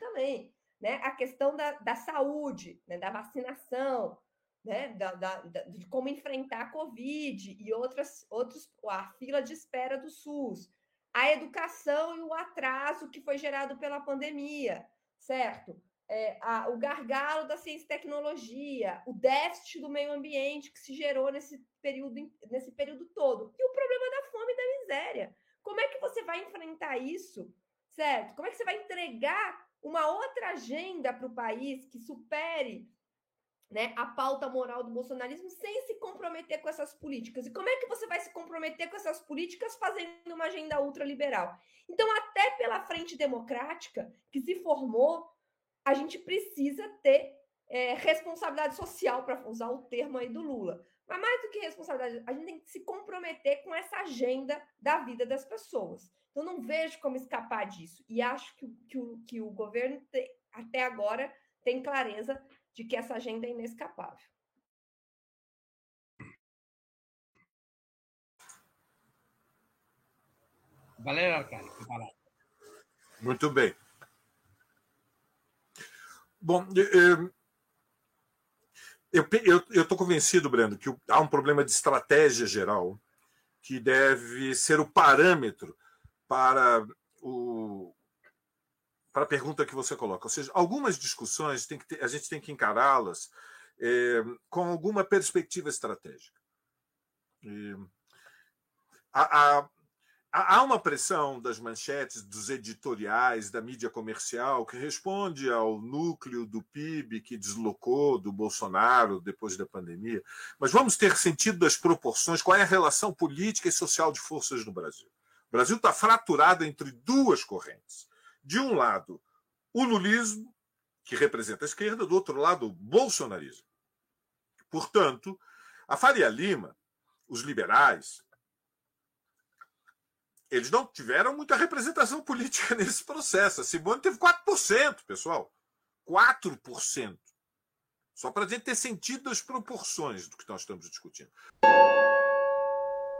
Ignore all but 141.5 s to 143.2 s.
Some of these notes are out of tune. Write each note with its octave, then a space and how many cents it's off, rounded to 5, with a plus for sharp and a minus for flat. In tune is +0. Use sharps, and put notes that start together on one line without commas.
C#5 +0 A5 -5